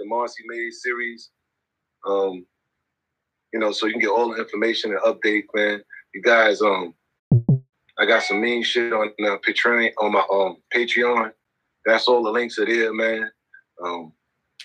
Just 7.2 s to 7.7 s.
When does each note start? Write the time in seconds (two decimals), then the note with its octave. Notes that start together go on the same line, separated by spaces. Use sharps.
7.32 A#2
7.49 C3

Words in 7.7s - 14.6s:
I got some mean shit on uh, Patreon on my um Patreon. That's all the links are there, man. Um,